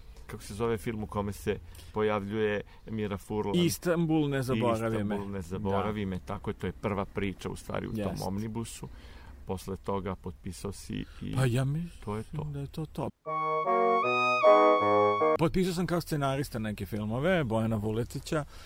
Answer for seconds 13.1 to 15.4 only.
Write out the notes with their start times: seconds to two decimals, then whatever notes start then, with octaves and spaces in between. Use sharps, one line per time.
13.27 D#3 C#6
13.65 F#3 A#3 C#6
14.03 B2 D#6
14.42 G#3 B3 D#4 C#6
14.80 G#2
15.19 D#3 A#3